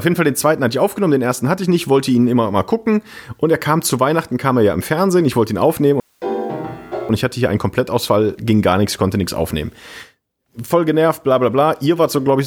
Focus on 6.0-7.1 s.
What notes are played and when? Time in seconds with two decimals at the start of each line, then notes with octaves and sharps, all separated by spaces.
6.22 A3 A#3 D4 F4 G4 B4
6.49 C3 D#3 E3 E4
6.64 B1
6.92 F4 F#4 G#4 C#5 E5 F5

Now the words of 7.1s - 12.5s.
und ich hatte hier einen Komplettausfall, ging gar nichts, konnte nichts aufnehmen. Voll genervt, bla bla bla. Ihr wart so, glaube ich,